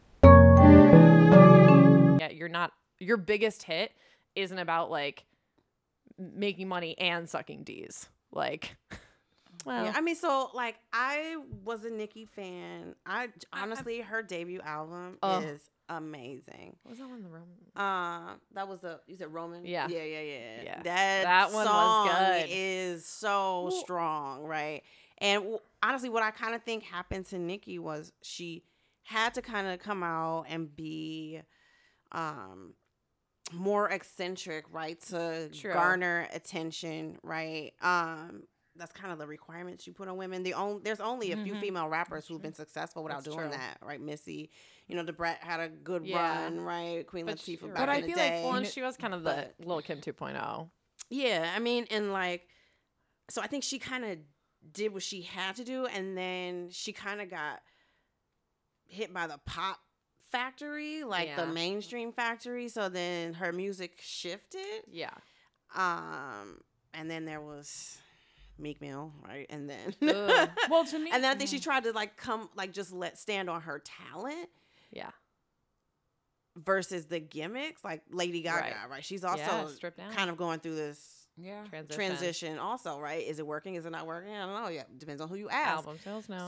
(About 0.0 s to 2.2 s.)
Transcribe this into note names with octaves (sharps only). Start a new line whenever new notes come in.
F2 C3 A#3 A#4 C#5
G#3 D4 G4 G5
E3 G#4
C#3 F#3 D5
C#4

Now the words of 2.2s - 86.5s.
yet you're not your biggest hit isn't about like making money and sucking D's. Like, well, Yeah, I mean, so like I was a Nicki fan. I honestly, her debut album Oh. is amazing. what was that one the Roman? Uh, that was the you said Roman. Yeah. yeah, yeah, yeah. Yeah. That That one was song good. is so strong, right? And w- honestly, what I kind of think happened to Nicki was she had to kind of come out and be um more eccentric, right? To True. garner attention, right? Um that's kind of the requirements you put on women. The only there's only a few female rappers who've been successful without Mm-hmm. That's doing true. that, right? Missy, you know, Da Brat had a good Yeah. run, right? Queen But she- Latifah you're back right. in I feel like day. Well, and she was kind of the but- Lil Kim oh. 2.0. Yeah, I mean, and like, so I think she kind of did what she had to do, and then she kind of got hit by the pop factory, like Yeah. the mainstream factory. So then her music shifted, Yeah. um, and then there was Meek Mill, right, and then. Ugh. Well, to me, And then I think she tried to like come like just let stand on her talent yeah. versus the gimmicks, like Lady Gaga, Right. right? She's also Yeah, stripped down. kind of going through this yeah, Transition. transition also, right? Is it working? Is it not working? I don't know. Yeah, depends on who you ask. Album sales, no.